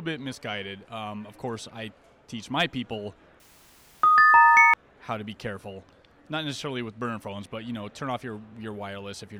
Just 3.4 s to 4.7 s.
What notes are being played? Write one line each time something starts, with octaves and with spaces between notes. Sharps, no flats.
D#6
A6
A#5
C#7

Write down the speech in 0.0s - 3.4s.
bit misguided. Um, of course, I teach my people